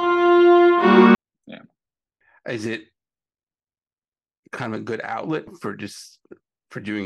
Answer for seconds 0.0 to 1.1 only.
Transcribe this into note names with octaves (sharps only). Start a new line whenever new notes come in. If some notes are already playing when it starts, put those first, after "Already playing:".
Already playing: F4
G3 A#3 D#4 F#4